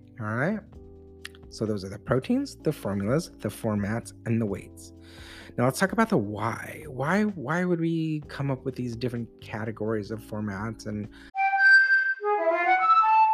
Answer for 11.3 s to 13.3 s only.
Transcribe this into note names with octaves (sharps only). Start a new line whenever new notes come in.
G5
G6
G#4
E4
F4
F#5
E6
A5